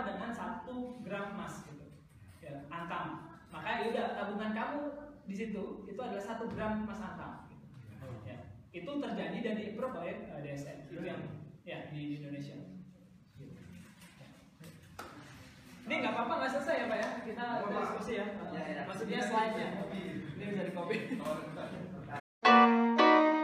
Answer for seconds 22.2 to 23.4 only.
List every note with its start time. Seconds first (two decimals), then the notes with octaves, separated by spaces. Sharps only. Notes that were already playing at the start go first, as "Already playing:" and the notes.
22.45 A#3 F#4 B4 D5
22.98 D#4 F#4 B4 D5